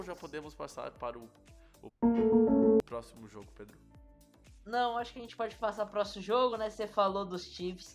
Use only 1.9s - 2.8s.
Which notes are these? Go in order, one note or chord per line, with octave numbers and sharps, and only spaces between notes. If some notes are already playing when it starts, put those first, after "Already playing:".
A#3
A3
A#3
A3 C#4
A3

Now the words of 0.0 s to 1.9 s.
já podemos passar para o, o